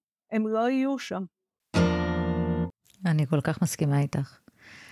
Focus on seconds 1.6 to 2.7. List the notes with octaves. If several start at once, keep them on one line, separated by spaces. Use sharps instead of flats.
E2 F3 A#3 D4 A#4